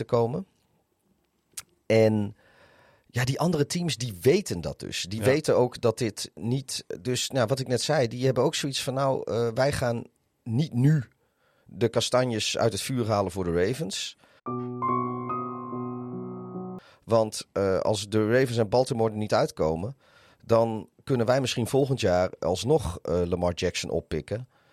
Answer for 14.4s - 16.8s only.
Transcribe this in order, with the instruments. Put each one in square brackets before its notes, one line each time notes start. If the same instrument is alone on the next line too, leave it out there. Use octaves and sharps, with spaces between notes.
[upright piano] B2 D6
C6
B2 C#6
B2 D#6
B2
F#3
F#3